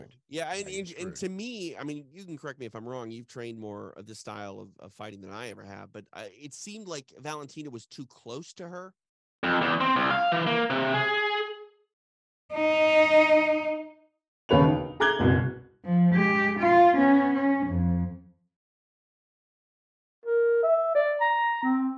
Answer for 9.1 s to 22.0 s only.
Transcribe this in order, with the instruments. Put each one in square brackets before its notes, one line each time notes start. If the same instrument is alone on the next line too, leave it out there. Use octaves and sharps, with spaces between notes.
[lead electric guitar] F2
E2
C4
C2
F5
E3
A#3
C3
G#4
[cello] D#4
[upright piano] E1 D#2 C#3 B4 C#5 F7
D#4
G#4 A#5 D6 F#6 G#6 G7
F#1 C2 B2
[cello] F3
G#3 G4
F4
B3 C#4
C#4
F2
[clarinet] A#4
E5
D5
A#5
C4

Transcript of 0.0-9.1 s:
screwed. Yeah, and, Yeah, and, and to me, I mean, you can correct me if I'm wrong. You've trained more of this style of, of fighting than I ever have, but uh, it seemed like Valentina was too close to her